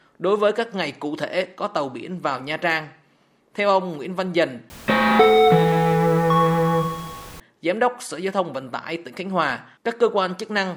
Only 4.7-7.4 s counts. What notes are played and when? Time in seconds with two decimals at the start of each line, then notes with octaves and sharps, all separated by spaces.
4.89 A3 C5
5.19 A4 F#5
5.52 E3
6.30 C#6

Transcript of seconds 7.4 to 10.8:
Giám đốc Sở Giao thông Vận tải tỉnh Khánh Hòa, các cơ quan chức năng